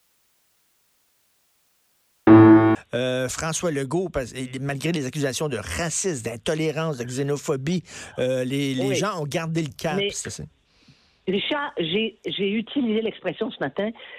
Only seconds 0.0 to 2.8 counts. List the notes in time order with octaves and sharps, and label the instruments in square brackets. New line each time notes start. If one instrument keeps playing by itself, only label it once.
[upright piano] A2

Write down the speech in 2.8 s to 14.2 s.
euh, François Legault, malgré les accusations de racisme, d'intolérance, de xénophobie, euh, les, gens ont gardé le cap. Richard, j'ai utilisé l'expression ce matin